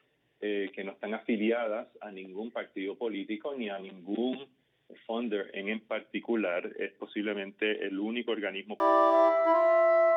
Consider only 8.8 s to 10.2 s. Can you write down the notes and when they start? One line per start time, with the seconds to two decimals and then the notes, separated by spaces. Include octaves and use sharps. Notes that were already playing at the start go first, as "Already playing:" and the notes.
Already playing: E4 G4 D5
9.12 E5
9.45 E4
9.53 F4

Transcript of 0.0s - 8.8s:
eh, que no están afiliadas a ningún partido político ni a ningún funder en, en particular. Es posiblemente el único organismo